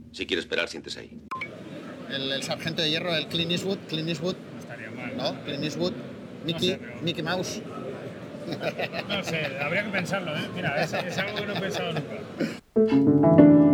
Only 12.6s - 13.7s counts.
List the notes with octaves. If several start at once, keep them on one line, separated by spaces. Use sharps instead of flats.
A3
C#3
D3
E3
D4